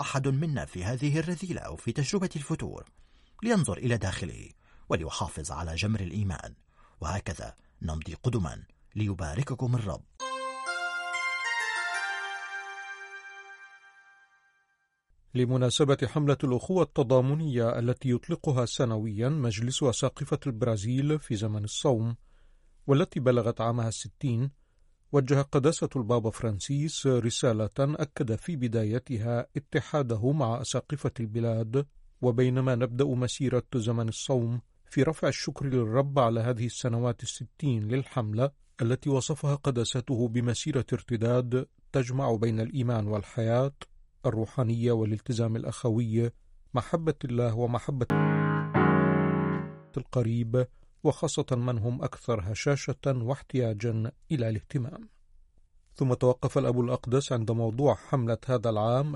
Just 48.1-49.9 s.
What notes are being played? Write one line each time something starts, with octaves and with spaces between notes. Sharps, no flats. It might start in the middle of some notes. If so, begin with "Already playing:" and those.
Already playing: G#2 D#3 G#3 C#4
F#2 D#3 G#3 C#4 F#4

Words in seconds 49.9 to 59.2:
القريب وخاصة من هم أكثر هشاشة واحتياجا إلى الاهتمام. ثم توقف الأب الأقدس عند موضوع حملة هذا العام